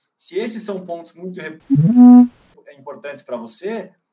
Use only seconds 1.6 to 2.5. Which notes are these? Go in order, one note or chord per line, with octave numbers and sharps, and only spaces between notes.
C#4
D3
E3
A3
B3